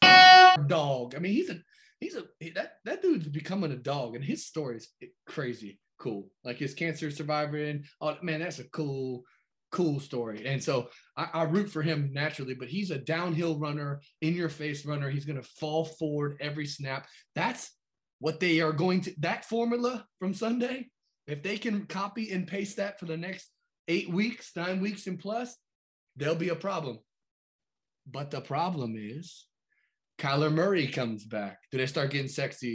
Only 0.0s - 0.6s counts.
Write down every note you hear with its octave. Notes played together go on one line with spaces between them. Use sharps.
F#4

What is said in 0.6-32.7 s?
dog. I mean, he's a he's a that that dude's becoming a dog, and his story is crazy cool. Like his cancer survivor, and oh man, that's a cool cool story. And so I, I, root for him naturally, but he's a downhill runner, in your face runner. He's going to fall forward every snap. That's what they are going to, that formula from Sunday if they can copy and paste that for the next eight weeks, nine weeks and plus, there'll be a problem. But the problem is Kyler Murray comes back. Do they start getting sexy